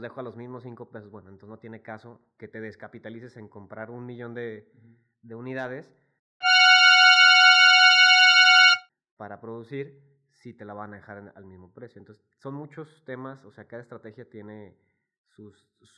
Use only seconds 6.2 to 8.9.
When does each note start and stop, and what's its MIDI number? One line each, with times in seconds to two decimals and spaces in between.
6.43 8.73 78
6.43 8.73 89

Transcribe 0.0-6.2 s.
dejo a los mismos 5 pesos, bueno, entonces no tiene caso que te descapitalices en comprar un millón de, de unidades